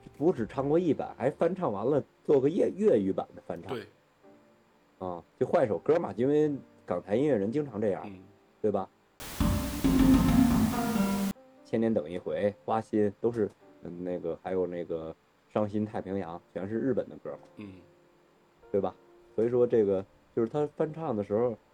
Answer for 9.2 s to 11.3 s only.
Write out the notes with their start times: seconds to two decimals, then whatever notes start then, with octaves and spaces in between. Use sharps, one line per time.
9.40 D4
9.84 C4
9.99 C4
10.14 C4
10.28 A#3
10.50 A3
10.73 A#3
10.95 G3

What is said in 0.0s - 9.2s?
不止唱过一版，还翻唱完了做个粤粤语版的翻唱，对，啊，就换一首歌嘛，因为港台音乐人经常这样，嗯对吧？